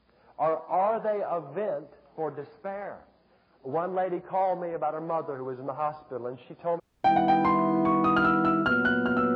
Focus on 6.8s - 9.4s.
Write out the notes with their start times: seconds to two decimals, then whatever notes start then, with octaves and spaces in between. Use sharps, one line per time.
7.04 D#3 G3 B3 E4 G5
7.16 F#5
7.28 G5
7.45 C6
7.85 C#6
8.04 D#6
8.16 F6
8.24 E6
8.45 E6
8.65 A#2 F#3 B3 F6
8.85 F#6
9.06 F6
9.17 E6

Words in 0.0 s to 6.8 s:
or are they a vent for despair? One lady called me about her mother who was in the hospital and she told